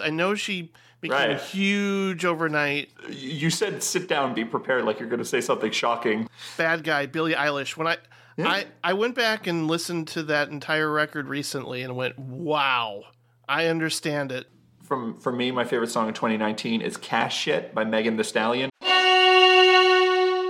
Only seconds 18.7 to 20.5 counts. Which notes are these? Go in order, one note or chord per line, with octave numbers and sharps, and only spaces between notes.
F#4 F7